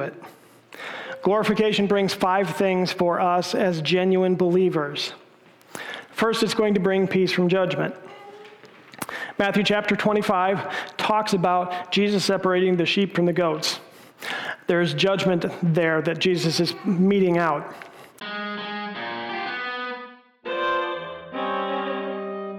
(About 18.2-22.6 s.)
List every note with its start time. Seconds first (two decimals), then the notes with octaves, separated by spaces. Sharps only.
18.22 G#3
18.58 G#3
18.95 A#2
19.29 F4 G4
19.46 B3
20.45 B3 F4 C5 D5 A5
20.92 E2
21.33 G3 C4 C#4 D#5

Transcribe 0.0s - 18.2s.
it. Glorification brings five things for us as genuine believers. First, it's going to bring peace from judgment. Matthew chapter 25 talks about Jesus separating the sheep from the goats. There's judgment there that Jesus is meting out.